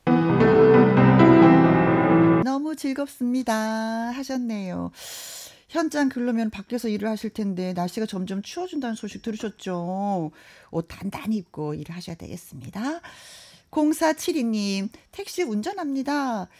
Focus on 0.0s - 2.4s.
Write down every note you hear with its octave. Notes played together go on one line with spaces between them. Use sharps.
E3 B3
C2
A3
C3
G3 B3
C2 C4
B2 E4
E3 C4
B1
A2
E3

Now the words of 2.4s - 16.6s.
너무 즐겁습니다. 하셨네요. 현장 근로면 밖에서 일을 하실 텐데 날씨가 점점 추워진다는 소식 들으셨죠? 옷 단단히 입고 일을 하셔야 되겠습니다. 0472님, 택시 운전합니다.